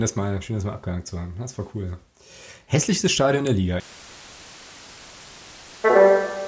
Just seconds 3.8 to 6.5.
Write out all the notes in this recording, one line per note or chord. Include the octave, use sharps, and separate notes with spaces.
A3
B2
G3